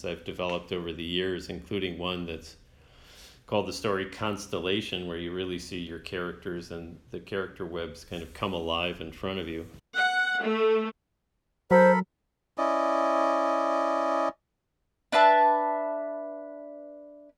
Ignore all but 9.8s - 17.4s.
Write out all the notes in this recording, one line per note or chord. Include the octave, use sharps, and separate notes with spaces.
F#5
A3
F#3 A4 A#4 C5 B5
C#4 E4 D5 D#5
D4 B4 E5 A5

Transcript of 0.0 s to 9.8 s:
I've developed over the years, including one that's called the story Constellation, where you really see your characters and the character webs kind of come alive in front of you.